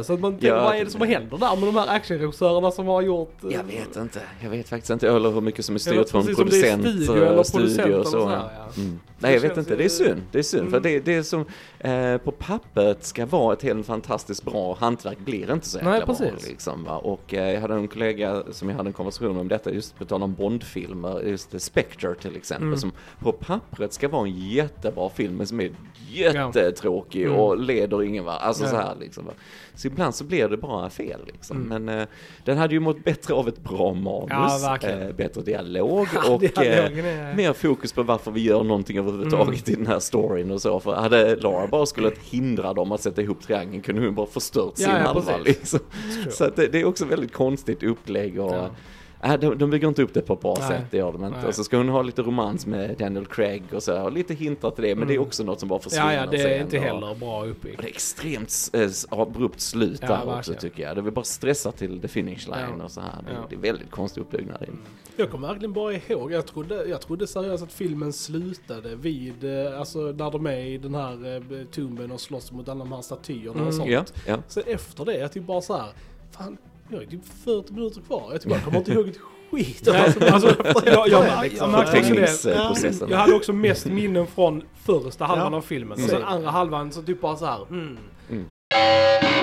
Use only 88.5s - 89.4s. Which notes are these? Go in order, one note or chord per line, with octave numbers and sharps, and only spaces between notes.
C#5 G5
D#4 F#4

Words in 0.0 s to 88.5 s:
Så man tänker, vad är det som händer där med de här actionregissörerna som har gjort... eh, Jag vet inte, jag vet faktiskt inte eller hur mycket som är styrt från producent, eller eh, studio och så. så här, ja. Mm. Nej jag vet inte, det är synd. Det är synd Mm. för det, det är som eh, på pappret ska vara ett helt fantastiskt bra hantverk blir inte så jäkla Nej, bra. precis. Liksom, va? Och eh, jag hade en kollega som jag hade en konversation om detta just på tal om Bondfilmer, just det, Spectre till exempel Mm. som på pappret ska vara en jättebra film men som är jättetråkig Mm. och leder ingen vart. Alltså Ja. så här liksom. Va? Så ibland så blir det bara fel liksom. Mm. Men eh, den hade ju mått bättre av ett bra manus, Ja, eh, bättre dialog och eh, mer fokus på varför vi gör någonting överhuvudtaget Mm. i den här storyn och så. För hade Laura bara skulle hindra dem att sätta ihop triangeln kunde hon bara förstört sin Ja, halva liksom. Så det, det är också väldigt konstigt upplägg och. Äh, de, de bygger inte upp det på ett bra Nej. sätt, det gör de inte. Nej. Och så ska hon ha lite romans med Daniel Craig och så, och lite hintar till det, men det är också något som bara försvinner Mm. Ja, ja, det är sen, inte heller bra uppbyggt. Det är extremt eh, abrupt slut Ja, där också verkligen. tycker jag. Det vill bara stressa till the finish line Ja. och så här. Det, Ja. det är väldigt konstig uppbyggnad den. Jag kommer verkligen bara ihåg, jag trodde, jag trodde seriöst att filmen slutade vid, eh, alltså när de är i den här eh, tumben och slåss mot alla de här statyerna och sånt. Ja, ja. Sen efter det, jag typ bara så här, fan, jag är typ 40 minuter kvar. Jag typ bara kommer inte ihåg ett skit. Alltså, alltså, efter jag, jag, jag, liksom. märkte också det. Jag hade också mest minnen från första halvan Ja. av filmen. Och Mm. sen andra halvan så typ bara så här. Mm, Mm.